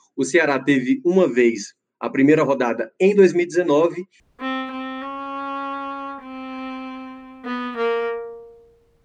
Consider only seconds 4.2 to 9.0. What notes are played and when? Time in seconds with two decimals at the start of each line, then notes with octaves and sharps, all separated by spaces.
4.40 C4
4.71 C4
5.01 C#4
6.23 C4
7.45 B3
7.77 A#3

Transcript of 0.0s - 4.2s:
O Ceará teve uma vez a primeira rodada em 2019.